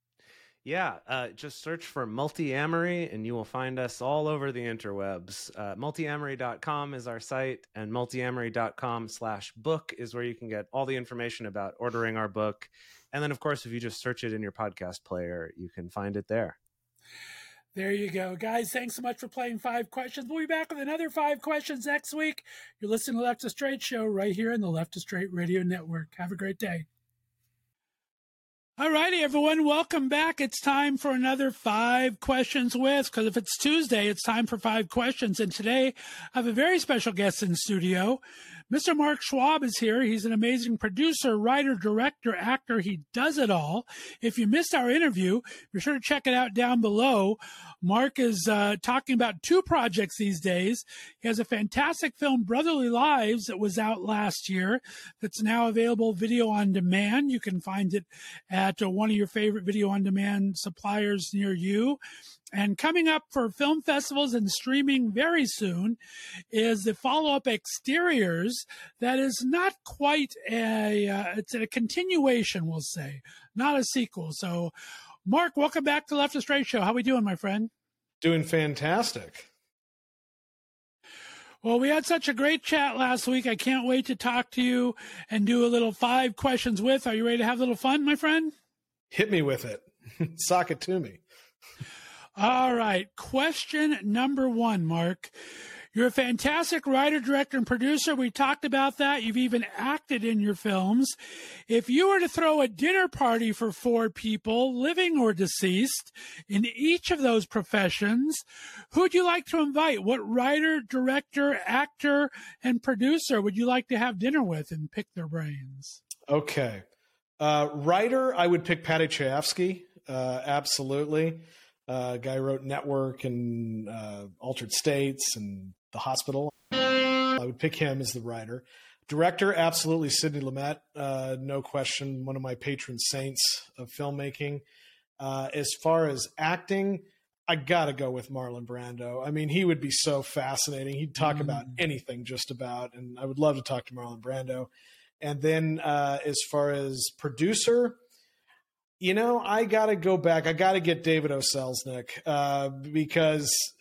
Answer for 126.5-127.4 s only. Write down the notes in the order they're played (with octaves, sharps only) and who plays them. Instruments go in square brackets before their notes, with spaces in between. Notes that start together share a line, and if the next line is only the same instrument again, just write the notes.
[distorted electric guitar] C4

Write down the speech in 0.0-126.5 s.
Yeah, uh, just search for Multiamory and you will find us all over the interwebs. Uh, multiamory.com is our site, and multiamory.com slash book is where you can get all the information about ordering our book. And then, of course, if you just search it in your podcast player, you can find it there. There you go. Guys, thanks so much for playing Five Questions. We'll be back with another Five Questions next week. You're listening to Left to Straight Show right here in the Left to Straight Radio Network. Have a great day. All righty, everyone. Welcome back. It's time for another Five Questions with, because if it's Tuesday, it's time for Five Questions. And today I have a very special guest in studio. Mr. Mark Schwab is here. He's an amazing producer, writer, director, actor. He does it all. If you missed our interview, be sure to check it out down below. Mark is uh, talking about two projects these days. He has a fantastic film, Brotherly Lies, that was out last year that's now available video on demand. You can find it at uh, one of your favorite video on demand suppliers near you. And coming up for film festivals and streaming very soon is the follow up Exteriors that is not quite a, uh, it's a continuation, we'll say, not a sequel. So, Mark, welcome back to Left to Straight Show. How are we doing, my friend? Doing fantastic. Well, we had such a great chat last week. I can't wait to talk to you and do a little five questions with. Are you ready to have a little fun, my friend? Hit me with it. Sock it to me. All right. Question number one, Mark. You're a fantastic writer, director, and producer. We talked about that. You've even acted in your films. If you were to throw a dinner party for four people, living or deceased, in each of those professions, who'd you like to invite? What writer, director, actor, and producer would you like to have dinner with and pick their brains? Okay. Uh, writer, I would pick Paddy Chayefsky. Uh, absolutely. Uh, guy wrote Network and uh, Altered States and The Hospital.